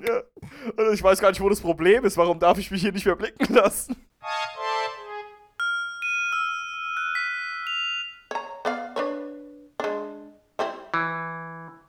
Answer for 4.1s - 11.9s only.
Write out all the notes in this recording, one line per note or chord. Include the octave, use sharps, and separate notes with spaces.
D#5 F5 G#5 A5 C#6 D#6
A4 C5 D5 E5 A5 C6
G#4
F6
D#7
E6
F#6
B6
F7
C#5 A#5
B3 D5 F5
D4 B4 C#5
G#3 D4
G3 C4 E4
E3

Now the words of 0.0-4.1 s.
Ja. Also ich weiß gar nicht, wo das Problem ist. Warum darf ich mich hier nicht mehr blicken lassen?